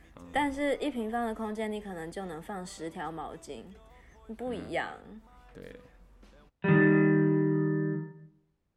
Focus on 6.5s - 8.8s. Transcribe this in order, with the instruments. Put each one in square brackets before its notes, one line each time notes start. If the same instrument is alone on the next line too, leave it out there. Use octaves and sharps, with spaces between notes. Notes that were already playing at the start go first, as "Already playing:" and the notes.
[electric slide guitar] D#3 G3